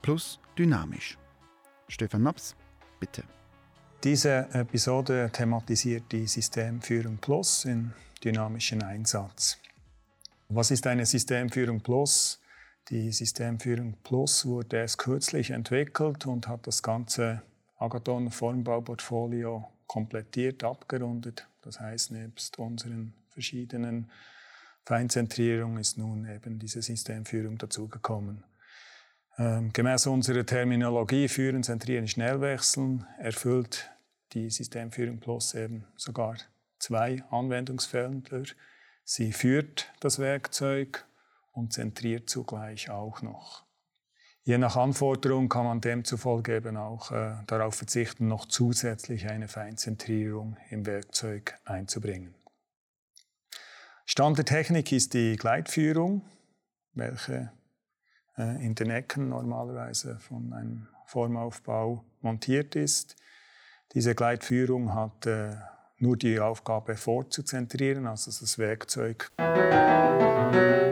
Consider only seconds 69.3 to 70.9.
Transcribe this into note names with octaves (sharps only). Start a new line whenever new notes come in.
E3
F#3
D#3
E3
C3
A3
B2
F#3
C3